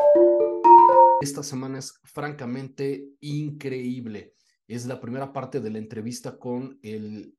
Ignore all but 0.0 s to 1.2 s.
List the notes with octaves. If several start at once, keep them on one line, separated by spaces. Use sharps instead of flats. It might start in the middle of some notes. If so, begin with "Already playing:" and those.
Already playing: D5 A5
F4
A4
F4 A#5
B5
C5 A#5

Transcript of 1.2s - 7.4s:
esta semana es francamente increíble. Es la primera parte de la entrevista con el